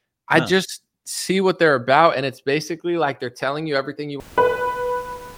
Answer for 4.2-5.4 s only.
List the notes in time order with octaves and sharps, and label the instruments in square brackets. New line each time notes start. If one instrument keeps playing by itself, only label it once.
[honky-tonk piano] B4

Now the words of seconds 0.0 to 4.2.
I just see what they're about, and it's basically like they're telling you everything you